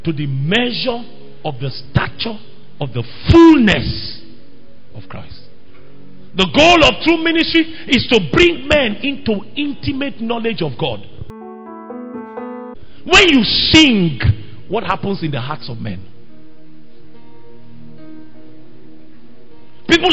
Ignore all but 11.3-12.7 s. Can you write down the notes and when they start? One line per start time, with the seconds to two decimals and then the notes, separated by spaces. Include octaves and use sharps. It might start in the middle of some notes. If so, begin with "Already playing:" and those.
Already playing: A3
11.41 F#4
11.66 E4
11.90 B3
12.14 A3
12.37 B3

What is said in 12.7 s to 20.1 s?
When you sing, what happens in the hearts of men? People